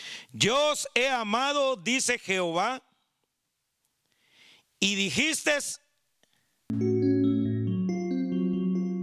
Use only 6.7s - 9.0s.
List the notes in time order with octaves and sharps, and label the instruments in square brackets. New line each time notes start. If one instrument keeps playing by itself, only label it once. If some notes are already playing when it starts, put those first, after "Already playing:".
Already playing: [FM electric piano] A2 A3 C#4
F#4
C#4
A3
A2
F#3
F4
C4
F#3
F#3
F4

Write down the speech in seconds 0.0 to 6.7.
yo os he amado, dice Jehová, y dijiste,